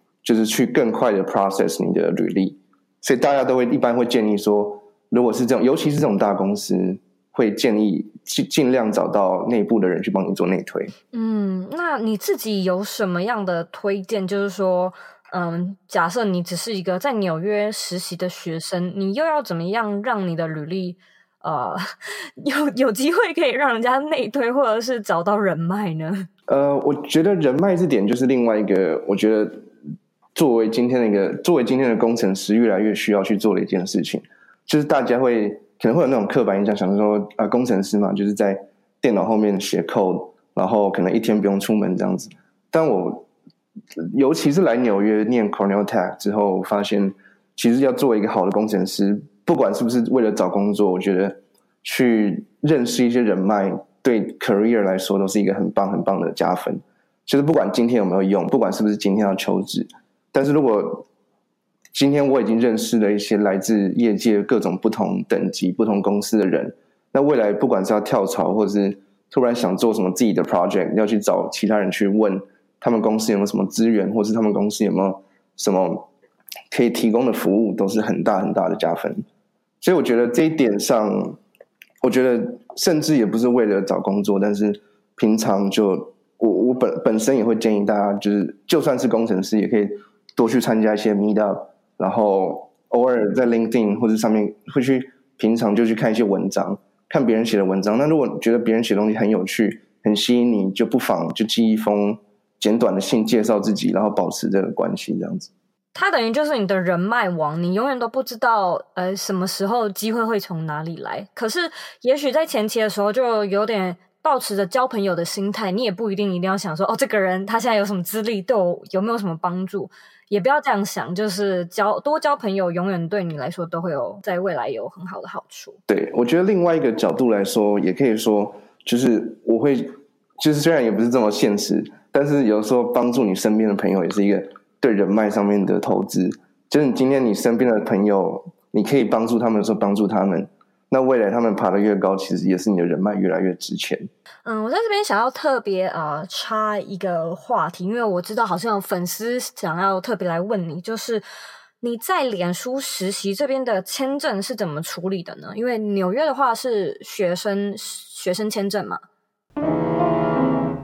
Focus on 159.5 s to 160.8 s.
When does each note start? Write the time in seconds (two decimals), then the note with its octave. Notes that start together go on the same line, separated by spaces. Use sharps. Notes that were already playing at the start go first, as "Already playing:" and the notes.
159.57 D4
159.62 D#2 C#3 E3 D#4
159.99 F4
160.36 C4